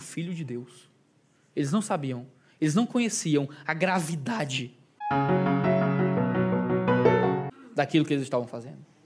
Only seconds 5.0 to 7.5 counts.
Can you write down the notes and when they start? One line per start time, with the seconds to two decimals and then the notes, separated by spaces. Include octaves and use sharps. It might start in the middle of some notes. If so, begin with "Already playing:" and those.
Already playing: G#5
5.11 C#3
5.29 F#3
5.46 C#3
5.64 F#3 E5
5.81 C#3
5.99 F#3
6.17 B2
6.35 F#3
6.52 B2
6.70 F#3
6.87 B2 B4
7.05 F#3 A4
7.23 C#3 F#4